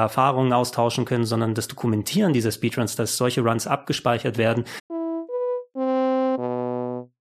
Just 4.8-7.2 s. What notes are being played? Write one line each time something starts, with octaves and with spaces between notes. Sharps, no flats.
E4
B4
C4
B2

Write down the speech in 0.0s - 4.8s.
Erfahrungen austauschen können, sondern das Dokumentieren dieser Speedruns, dass solche Runs abgespeichert werden